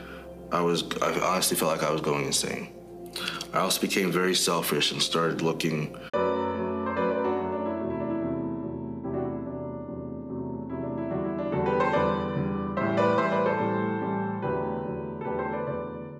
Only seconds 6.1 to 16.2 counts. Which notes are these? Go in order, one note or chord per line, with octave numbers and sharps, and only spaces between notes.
F#2 F#3 A3 B4 D5
F#2 F#3 A3
C5
F#2 F#3 A3 B4 D5
B4 D5
D4 F#4
F#2 F#3 A3
D4
E4
E2 C3 F#3 A3
E4
D4
E4
E2 C3 F#3 A3
E2 C3 F#3 A3
E2 C3 F#3 A3 E4 G4
D4 F#4
E4
E4
E2 C3 F#3 A3 D4
E2 C3 F#3 A3
E2 C3 F#3 A3
E2 C3 F#3 A3 E4
D4
E4
E2 D3 G3 D4 F#4
E4
D4
E2 D3 G3 F#4 A4
G4 B4
A4 C5
E2 D3 G3 B4 D5
E2 D3 G3
A2 E3 G3 C5 E5
B4 D5
A2 E3 G3 C5 E5
B4 D5
A4 C5
A2 E3 G3
A2 E3 G3
E2 D3 F#3 A3 G4 B4
E2 D3 F#3 A3
A4
E2 D3 F#3 A3 G4 B4
A4 C5
B4 D5
E2 D3 F#3 A3 B4 D5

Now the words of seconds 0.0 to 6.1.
I was. I honestly felt like I was going insane. I also became very selfish and started looking